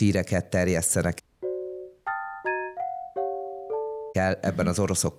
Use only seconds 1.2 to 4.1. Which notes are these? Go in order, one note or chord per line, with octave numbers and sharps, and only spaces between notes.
F#4 C5 D5
G5 A5 D#6 F6 A6
F#4 D#5 A#5 G#6 A6 D#7
F5 F#5
G4 C#5 F5 F#5
A4 D5 A5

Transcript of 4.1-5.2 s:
el, ebben az oroszok